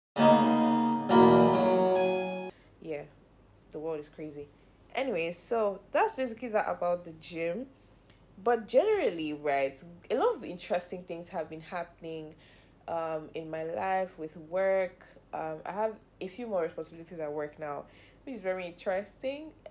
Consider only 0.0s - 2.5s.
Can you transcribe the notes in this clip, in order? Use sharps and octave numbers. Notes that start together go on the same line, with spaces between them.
C#3 A#3 B3 D#4
B1 E2 A#3 A#4 B5
F#3
G#5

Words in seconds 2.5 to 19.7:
Yeah the world is crazy. Anyway so that's basically that about the gym. But generally right a lot of interesting things have been happening um, in my life with work um, i have a few more responsibilities at work now which is very interesting